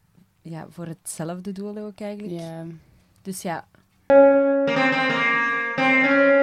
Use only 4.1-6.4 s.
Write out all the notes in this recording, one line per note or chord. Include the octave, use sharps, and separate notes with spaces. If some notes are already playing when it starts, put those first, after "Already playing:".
Already playing: C#4
A#3
C4
C4
A#3
C4
C#4